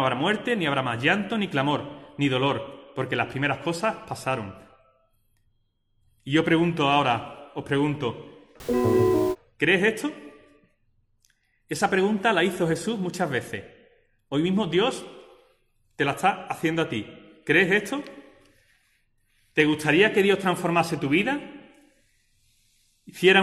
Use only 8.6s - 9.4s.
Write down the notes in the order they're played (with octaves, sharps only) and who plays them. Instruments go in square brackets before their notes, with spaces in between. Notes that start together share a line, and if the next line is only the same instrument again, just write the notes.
[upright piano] B3 [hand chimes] F#4
[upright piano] A2
[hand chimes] F#4
[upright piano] A2
[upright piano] D#4 [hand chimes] F#4